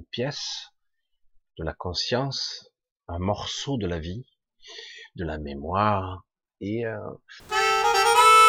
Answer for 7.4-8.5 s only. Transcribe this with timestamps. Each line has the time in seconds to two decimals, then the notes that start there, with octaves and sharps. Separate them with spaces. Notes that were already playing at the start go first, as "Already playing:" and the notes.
7.51 G4 A4
7.83 G#4 A#4
7.93 G4 A4
8.04 G#4 A#4
8.15 A4 B4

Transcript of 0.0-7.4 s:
pièce de la conscience, un morceau de la vie, de la mémoire et euh,